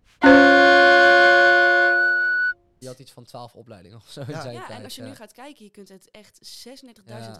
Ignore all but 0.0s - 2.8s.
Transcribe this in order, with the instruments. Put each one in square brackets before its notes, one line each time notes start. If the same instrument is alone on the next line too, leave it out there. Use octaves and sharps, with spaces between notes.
[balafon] C#4 C5 [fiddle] F4 C#5 [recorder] F#6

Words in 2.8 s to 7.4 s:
je had iets van 12 opleidingen of zo. Ja. in zijn ja, tijd. en als je ja. nu gaat kijken, je kunt het echt 36.000 Ja.